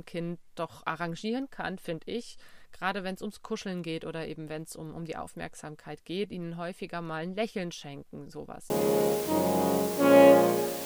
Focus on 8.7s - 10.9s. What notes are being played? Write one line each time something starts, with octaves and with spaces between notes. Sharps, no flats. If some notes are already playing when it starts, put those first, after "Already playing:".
Already playing: D#2 C#3 F3 G#3
F#2 C#3 F3 G#3 D#4
A#2 F3 G#3 C#4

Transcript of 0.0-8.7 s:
Kind doch arrangieren kann, finde ich. Gerade wenn es ums Kuscheln geht oder eben wenn es um, um die Aufmerksamkeit geht, ihnen häufiger mal ein Lächeln schenken, sowas.